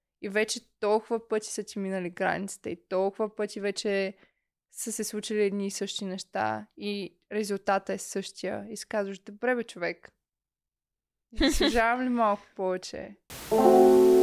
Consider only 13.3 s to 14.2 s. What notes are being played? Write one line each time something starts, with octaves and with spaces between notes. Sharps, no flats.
A3
C4
F#4